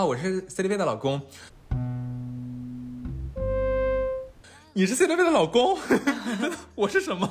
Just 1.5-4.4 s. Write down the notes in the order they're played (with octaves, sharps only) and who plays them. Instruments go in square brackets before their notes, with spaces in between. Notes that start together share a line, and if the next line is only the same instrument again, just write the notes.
[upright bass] B2
C2 F2
[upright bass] G1 C4 [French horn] C5